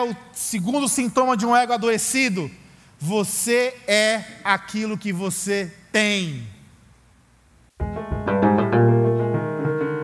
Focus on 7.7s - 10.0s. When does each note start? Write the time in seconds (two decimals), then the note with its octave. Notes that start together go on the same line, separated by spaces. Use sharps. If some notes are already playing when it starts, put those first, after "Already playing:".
7.80 E2 G#3
7.96 A3
8.11 F#2 G#3
8.26 G2 G3
8.42 G#2 G3
8.58 A2 G#3
8.72 A#2 A3
8.88 A#3
9.04 A3
9.19 G#3
9.34 D#3
9.59 D3
9.65 D#3
9.80 D3